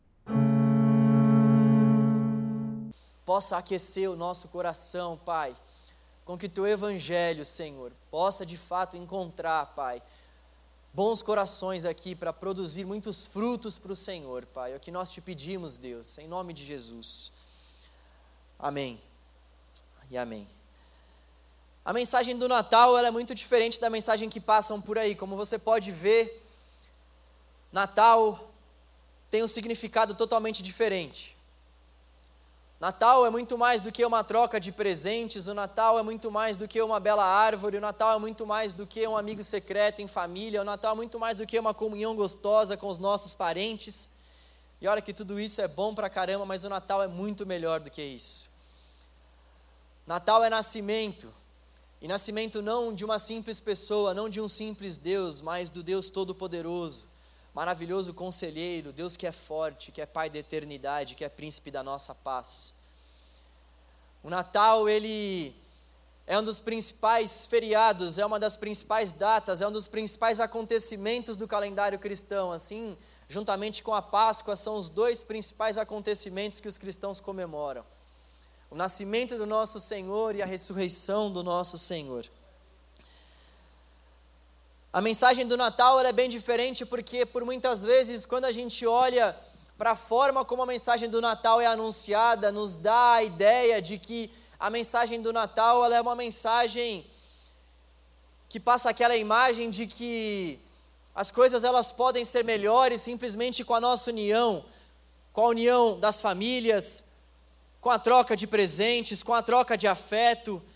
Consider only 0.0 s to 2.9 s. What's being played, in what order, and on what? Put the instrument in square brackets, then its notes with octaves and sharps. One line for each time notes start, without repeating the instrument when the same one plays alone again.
[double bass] C#3 A3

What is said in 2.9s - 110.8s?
possa aquecer o nosso coração, Pai. Com que teu evangelho, Senhor, possa de fato encontrar, Pai, bons corações aqui para produzir muitos frutos para o Senhor, Pai. É o que nós te pedimos, Deus, em nome de Jesus. Amém. E amém. A mensagem do Natal é muito diferente da mensagem que passam por aí. Como você pode ver, Natal tem um significado totalmente diferente. Natal é muito mais do que uma troca de presentes, o Natal é muito mais do que uma bela árvore, o Natal é muito mais do que um amigo secreto em família, o Natal é muito mais do que uma comunhão gostosa com os nossos parentes. E olha que tudo isso é bom pra caramba, mas o Natal é muito melhor do que isso. Natal é nascimento. E nascimento não de uma simples pessoa, não de um simples Deus, mas do Deus Todo-Poderoso, maravilhoso conselheiro, Deus que é forte, que é Pai da eternidade, que é príncipe da nossa paz. O Natal, ele é um dos principais feriados, é uma das principais datas, é um dos principais acontecimentos do calendário cristão. Assim, juntamente com a Páscoa, são os dois principais acontecimentos que os cristãos comemoram: o nascimento do nosso Senhor e a ressurreição do nosso Senhor. A mensagem do Natal é bem diferente porque, por muitas vezes, quando a gente olha para a forma como a mensagem do Natal é anunciada, nos dá a ideia de que a mensagem do Natal é uma mensagem que passa aquela imagem de que as coisas elas podem ser melhores simplesmente com a nossa união, com a união das famílias, com a troca de presentes, com a troca de afeto.